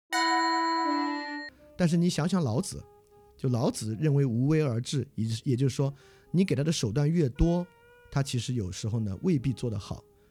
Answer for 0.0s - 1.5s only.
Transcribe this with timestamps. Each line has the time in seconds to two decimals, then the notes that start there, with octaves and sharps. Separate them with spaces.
0.13 E4 F#5 A#6
0.85 D4